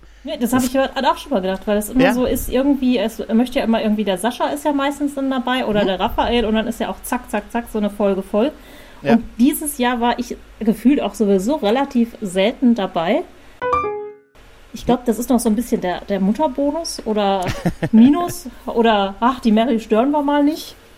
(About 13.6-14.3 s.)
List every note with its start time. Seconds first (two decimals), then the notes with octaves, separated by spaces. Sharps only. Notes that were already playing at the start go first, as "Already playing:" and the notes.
13.62 B4
13.73 D6
13.84 G#4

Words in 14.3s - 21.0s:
Ich glaube, das ist noch so ein bisschen der, der Mutterbonus oder Minus oder ach, die Mary stören wir mal nicht.